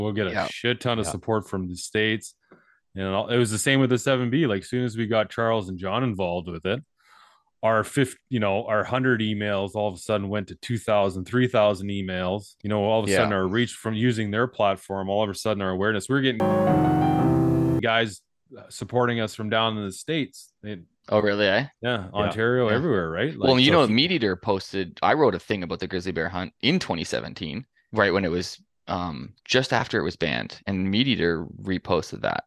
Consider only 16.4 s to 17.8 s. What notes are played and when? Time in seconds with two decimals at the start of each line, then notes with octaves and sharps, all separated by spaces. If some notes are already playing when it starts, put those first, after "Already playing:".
Already playing: G#2 D#3 F#3 C#5 G5
16.51 C#5
16.67 F2 C3 D#3 F#5
16.84 F#5
17.01 G5
17.19 E2 C3 E3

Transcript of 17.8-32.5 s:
guys uh, supporting us from down in the states. Oh really? Eh? yeah, Ontario, Yeah. everywhere, right? well, you so know, MeatEater posted. I wrote a thing about the grizzly bear hunt in 2017, right when it was um just after it was banned, and MeatEater reposted that.